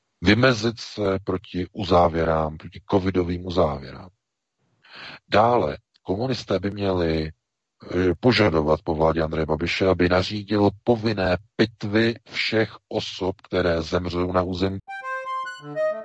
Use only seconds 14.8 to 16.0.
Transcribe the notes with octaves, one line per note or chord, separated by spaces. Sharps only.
G5
C5
C6
F#6
D3
D#5
A3